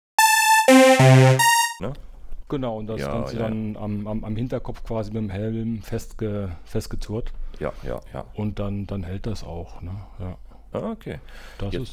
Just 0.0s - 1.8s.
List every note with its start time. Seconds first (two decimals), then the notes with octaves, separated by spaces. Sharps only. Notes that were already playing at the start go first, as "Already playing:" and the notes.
0.18 A5
0.68 C4
0.99 C3
1.39 A#5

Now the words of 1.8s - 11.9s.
ne? Genau, und das Ja, Ganze ja. dann am, am, am Hinterkopf quasi mit dem Helm festge, festgezurrt Ja, ja, ja. und dann, dann hält das auch. Ne? Ja. Ah, okay. Das Jetzt- ist